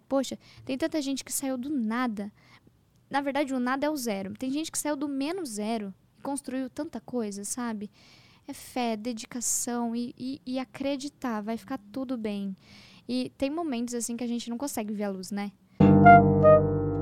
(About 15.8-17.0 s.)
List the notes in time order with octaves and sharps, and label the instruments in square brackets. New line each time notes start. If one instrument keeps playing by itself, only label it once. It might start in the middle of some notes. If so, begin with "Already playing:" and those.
Already playing: [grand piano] G1 G2 D#3 G3 A#3
[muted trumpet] F5
D#5